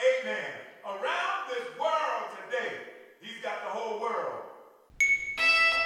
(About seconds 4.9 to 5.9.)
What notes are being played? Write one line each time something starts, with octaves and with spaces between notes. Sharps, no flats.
C#7
E5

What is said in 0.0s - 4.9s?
amen, around this world today, He's got the whole world